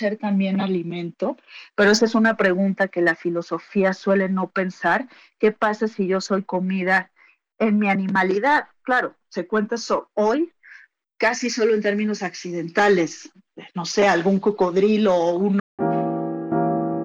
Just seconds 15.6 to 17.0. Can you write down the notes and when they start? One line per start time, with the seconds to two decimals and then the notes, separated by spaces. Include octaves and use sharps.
15.79 E3 A#3 C#4 G4
16.51 E3 A#3 C#4 G4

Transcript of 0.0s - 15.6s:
ser también alimento, pero esa es una pregunta que la filosofía suele no pensar. ¿Qué pasa si yo soy comida en mi animalidad? Claro, se cuenta eso hoy casi solo en términos accidentales, no sé, algún cocodrilo o un